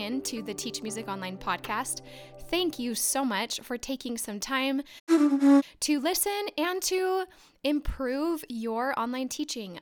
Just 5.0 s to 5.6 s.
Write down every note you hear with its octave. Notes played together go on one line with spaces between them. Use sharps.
E4
D4
C#4
C#4